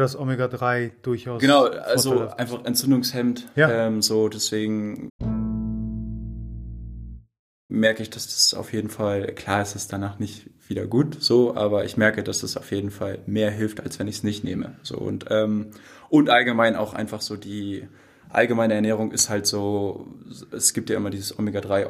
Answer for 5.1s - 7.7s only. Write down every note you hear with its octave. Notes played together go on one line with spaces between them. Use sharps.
A#1 A2 C3 A3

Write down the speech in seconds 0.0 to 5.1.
dass Omega-3 durchaus. Genau, also einfach Entzündungshemd. Ja. Ähm, so, deswegen